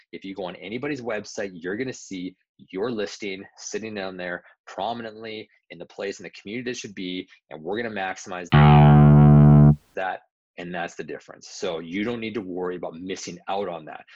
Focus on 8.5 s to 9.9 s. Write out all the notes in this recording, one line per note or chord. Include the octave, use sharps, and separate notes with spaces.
D2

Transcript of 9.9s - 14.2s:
that and that's the difference. So you don't need to worry about missing out on that.